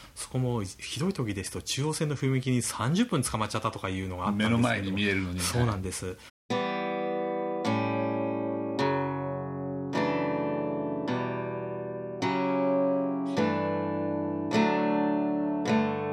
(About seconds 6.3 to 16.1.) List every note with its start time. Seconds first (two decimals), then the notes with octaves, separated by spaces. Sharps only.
6.50 E3 G3 B3
7.65 A2 G3 C#4
8.79 F#2 C#3 F#3
9.93 F#2 C#3 E3 A3 D4
11.08 E2 B2 G3
12.22 C#3 F#3 C#4 E4 G4
13.37 G2 E3 A3 D4
14.51 D2 D3 F#3 A3 D4
15.65 G2 D3 A3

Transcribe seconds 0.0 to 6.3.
そこもひどい時ですと中央線の踏切に30分捕まっちゃったとかいうのがあったんですけど目の前に見えるのにそうなんです。